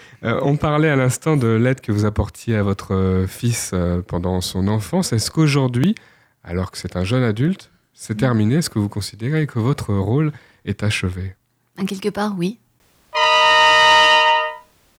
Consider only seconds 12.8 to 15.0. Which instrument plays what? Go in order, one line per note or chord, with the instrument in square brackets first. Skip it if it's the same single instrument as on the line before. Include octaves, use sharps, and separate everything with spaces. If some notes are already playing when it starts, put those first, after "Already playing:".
[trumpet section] A#4 D#5 A#5 B5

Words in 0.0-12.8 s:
Euh, on parlait à l'instant de l'aide que vous apportiez à votre fils pendant son enfance. Est-ce qu'aujourd'hui, alors que c'est un jeune adulte, c'est terminé? Est-ce que vous considérez que votre rôle est achevé? Ah, Quelque part, oui.